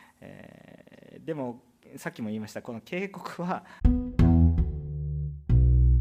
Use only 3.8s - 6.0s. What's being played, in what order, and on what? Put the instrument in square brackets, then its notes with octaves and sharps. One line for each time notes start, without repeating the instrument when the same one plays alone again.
[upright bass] B3
E2
D2
B1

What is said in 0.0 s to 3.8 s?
え、でもさっきも言いましたこの警告は